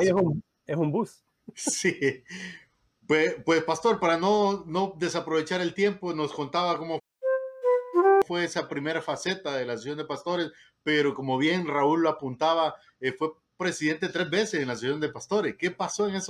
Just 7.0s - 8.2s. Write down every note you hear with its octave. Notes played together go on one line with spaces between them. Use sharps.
C5
B4
F4
G4